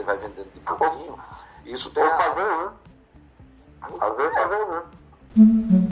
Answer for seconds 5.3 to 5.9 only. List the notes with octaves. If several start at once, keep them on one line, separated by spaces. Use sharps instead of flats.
A3
F#3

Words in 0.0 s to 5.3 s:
e vai vendendo de pouquinho. Isso tem a. Fazer, né? Às vezes fazer, né?